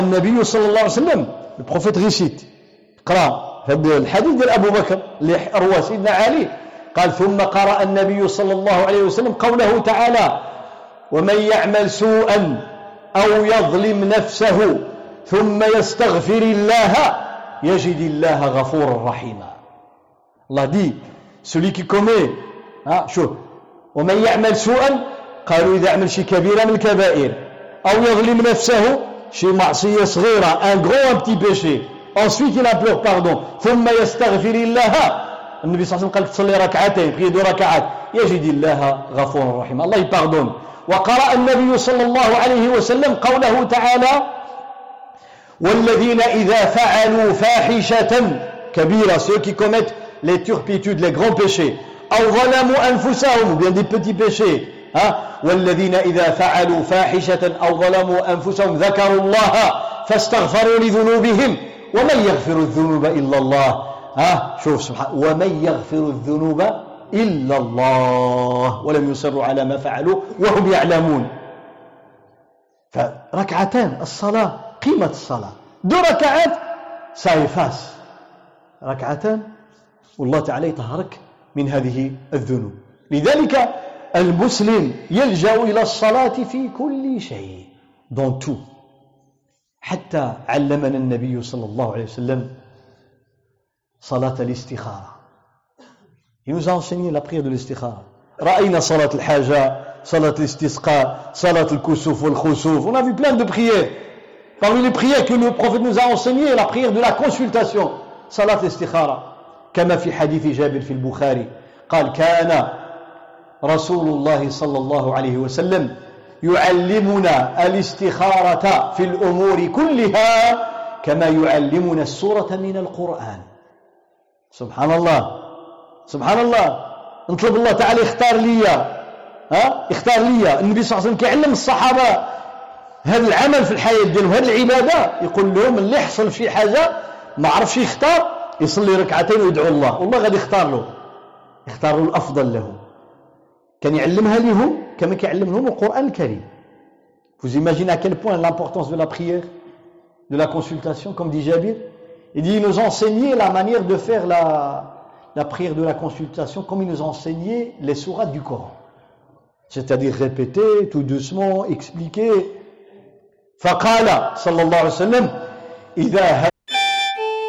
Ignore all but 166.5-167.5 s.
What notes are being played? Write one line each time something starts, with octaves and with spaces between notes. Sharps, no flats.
G5 A6
A4